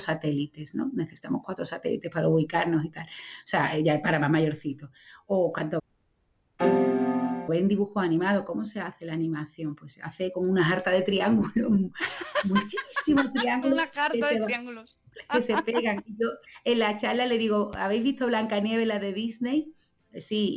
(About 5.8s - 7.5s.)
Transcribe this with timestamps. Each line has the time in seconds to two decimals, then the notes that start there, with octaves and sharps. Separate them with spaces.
6.60 C3 F3 G3 B3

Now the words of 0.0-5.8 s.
satélites, ¿no? Necesitamos cuatro satélites para ubicarnos y tal. O sea, ya es para más mayorcito. O cuando